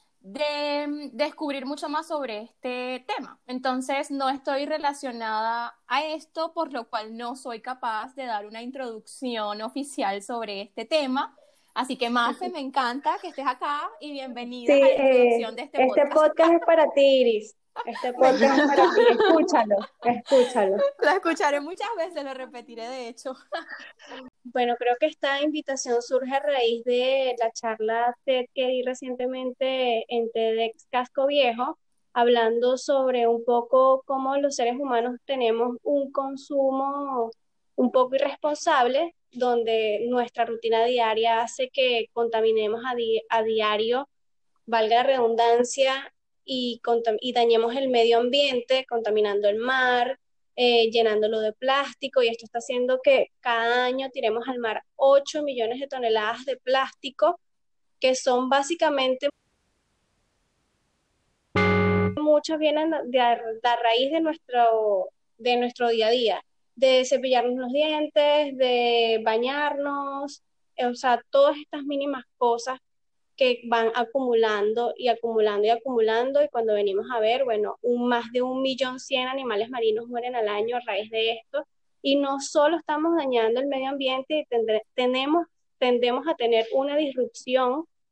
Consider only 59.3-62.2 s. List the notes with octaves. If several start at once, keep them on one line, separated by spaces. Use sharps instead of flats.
G2 F#3 G#4 D6 F#6 C7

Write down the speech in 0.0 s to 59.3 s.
de mm, descubrir mucho más sobre este tema. Entonces, no estoy relacionada a esto, por lo cual no soy capaz de dar una introducción oficial sobre este tema. Así que, Mafe, me encanta que estés acá y bienvenida a la introducción de este, este podcast. Este podcast es para ti, Iris. Este podcast es para ti, escúchalo, escúchalo. Lo escucharé muchas veces, lo repetiré de hecho. Bueno, creo que esta invitación surge a raíz de la charla TED que di recientemente en TEDx Casco Viejo, hablando sobre un poco cómo los seres humanos tenemos un consumo un poco irresponsable, donde nuestra rutina diaria hace que contaminemos a, a diario, valga la redundancia, y, dañemos el medio ambiente, contaminando el mar, eh, llenándolo de plástico, y esto está haciendo que cada año tiremos al mar 8 millones de toneladas de plástico, que son básicamente